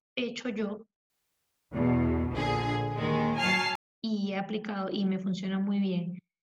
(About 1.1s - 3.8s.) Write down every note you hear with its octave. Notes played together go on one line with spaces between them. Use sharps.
E2 B2
A#1 D3 G#4
D#2 D#3 G#3
F#3 G#5 A5 F6 C7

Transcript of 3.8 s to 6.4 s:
y he aplicado y me funciona muy bien.